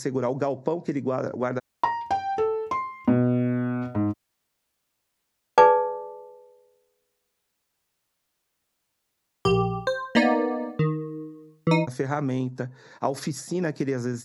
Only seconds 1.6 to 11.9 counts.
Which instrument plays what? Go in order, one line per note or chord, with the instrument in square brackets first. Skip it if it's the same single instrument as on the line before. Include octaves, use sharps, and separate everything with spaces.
[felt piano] A#5
G5
A4
C6
B2
G#2
[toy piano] G#4 B4 D5 G#5 A5 D6
[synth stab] A#1 G4
C5
A#3 B3 D#4 D5
D#3
E3 D#4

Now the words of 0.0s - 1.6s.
segurar o galpão que ele guarda, guarda